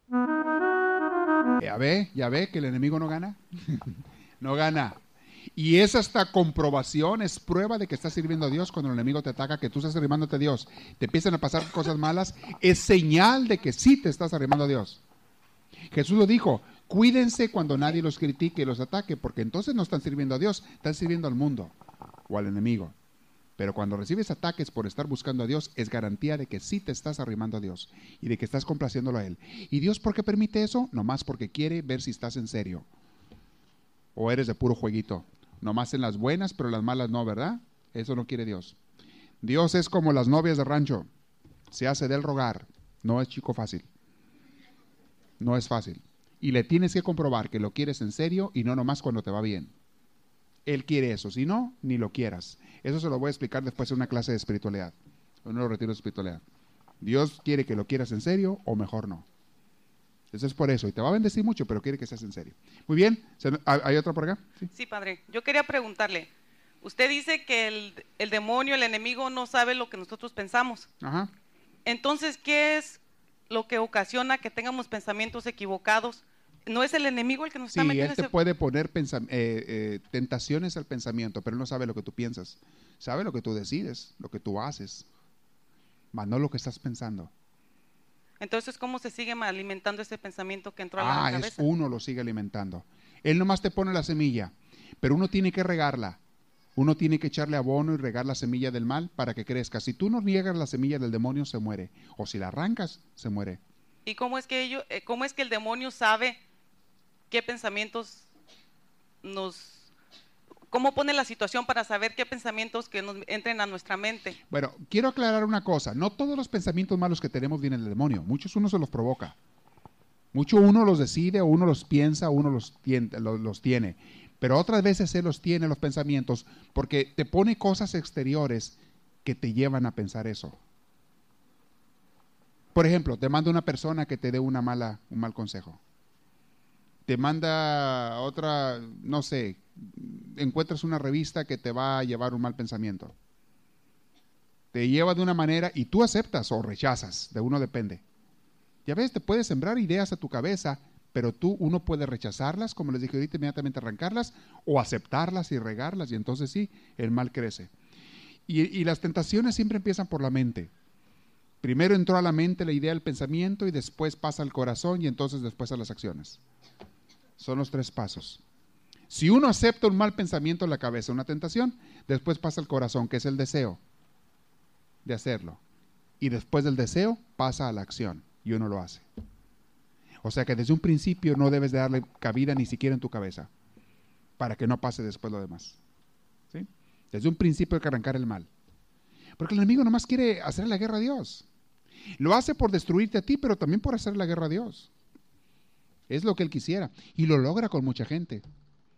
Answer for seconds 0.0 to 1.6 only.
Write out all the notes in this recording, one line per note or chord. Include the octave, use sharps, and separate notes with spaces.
B3
D#4
D#4
F#4
D#4
F4
D#4
B3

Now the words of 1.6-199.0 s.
Ya ve, ya ve que el enemigo no gana. no gana. Y esa esta comprobación, es prueba de que estás sirviendo a Dios cuando el enemigo te ataca, que tú estás arrimándote a Dios. Te empiezan a pasar cosas malas, es señal de que sí te estás arrimando a Dios. Jesús lo dijo, Cuídense cuando nadie los critique y los ataque, porque entonces no están sirviendo a Dios, están sirviendo al mundo o al enemigo. Pero cuando recibes ataques por estar buscando a Dios, es garantía de que sí te estás arrimando a Dios y de que estás complaciéndolo a Él. ¿Y Dios por qué permite eso? Nomás porque quiere ver si estás en serio. O eres de puro jueguito. Nomás en las buenas, pero las malas no, ¿verdad? Eso no quiere Dios. Dios es como las novias de rancho. Se hace del rogar. No es chico fácil. No es fácil y le tienes que comprobar que lo quieres en serio y no nomás cuando te va bien. Él quiere eso, si no, ni lo quieras. Eso se lo voy a explicar después en una clase de espiritualidad, en unos retiros de espiritualidad. Dios quiere que lo quieras en serio o mejor no. Eso es por eso, y te va a bendecir mucho, pero quiere que seas en serio. Muy bien, ¿hay otra por acá? Sí, padre. Yo quería preguntarle, usted dice que el, el demonio, el enemigo no sabe lo que nosotros pensamos. Ajá. Entonces, ¿qué es lo que ocasiona que tengamos pensamientos equivocados no es el enemigo el que nos está metiendo. Sí, él te puede poner eh, eh, tentaciones al pensamiento, pero él no sabe lo que tú piensas. Sabe lo que tú decides, lo que tú haces, más no lo que estás pensando. Entonces, ¿cómo se sigue alimentando ese pensamiento que entró a la ah, cabeza? Ah, uno lo sigue alimentando. Él nomás te pone la semilla, pero uno tiene que regarla. Uno tiene que echarle abono y regar la semilla del mal para que crezca. Si tú no riegas la semilla del demonio, se muere. O si la arrancas, se muere. ¿Y cómo es que, ello, eh, cómo es que el demonio sabe qué pensamientos nos ¿Cómo pone la situación para saber qué pensamientos que nos entren a nuestra mente? Bueno, quiero aclarar una cosa. No todos los pensamientos malos que tenemos vienen del demonio. Muchos uno se los provoca. Mucho uno los decide, uno los piensa, uno los tiene, los, tiene. Pero otras veces se los tiene los pensamientos porque te pone cosas exteriores que te llevan a pensar eso. Por ejemplo, te manda una persona que te dé una mala, un mal consejo. Te manda otra, no sé, encuentras una revista que te va a llevar un mal pensamiento. Te lleva de una manera y tú aceptas o rechazas, de uno depende. Ya ves, te puede sembrar ideas a tu cabeza, pero tú, uno puede rechazarlas, como les dije ahorita, inmediatamente arrancarlas, o aceptarlas y regarlas, y entonces sí, el mal crece. Y, y las tentaciones siempre empiezan por la mente. Primero entró a la mente la idea, el pensamiento, y después pasa al corazón, y entonces después a las acciones. Son los tres pasos. Si uno acepta un mal pensamiento en la cabeza, una tentación, después pasa al corazón, que es el deseo de hacerlo. Y después del deseo pasa a la acción y uno lo hace. O sea que desde un principio no debes de darle cabida ni siquiera en tu cabeza para que no pase después lo demás. ¿Sí? Desde un principio hay que arrancar el mal. Porque el enemigo nomás quiere hacer la guerra a Dios. Lo hace por destruirte a ti, pero también por hacer la guerra a Dios. Es lo que él quisiera. Y lo logra con mucha gente.